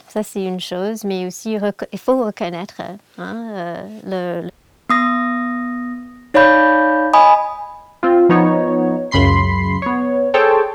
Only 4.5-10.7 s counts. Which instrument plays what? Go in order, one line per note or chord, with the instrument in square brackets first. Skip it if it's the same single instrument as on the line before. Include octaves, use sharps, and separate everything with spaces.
[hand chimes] B3 D#6 A#6
D#4 C#5 D5 F5 B5 G6
D#5 G#5 B5 D#6
[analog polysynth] C4 F4
F3 B3 D#4 C#5
C#2 F#2 C#3 B5 C6 C7
B3 C#5
G#4 A4 C5 C#5 G5 A5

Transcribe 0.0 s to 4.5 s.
ça c'est une chose, mais aussi reco- il faut reconnaître hein, euh, le,